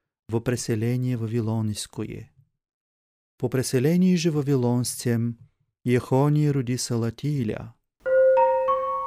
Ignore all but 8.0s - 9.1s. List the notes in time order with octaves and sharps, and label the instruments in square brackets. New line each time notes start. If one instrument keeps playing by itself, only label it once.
[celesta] C5
A#5
C#6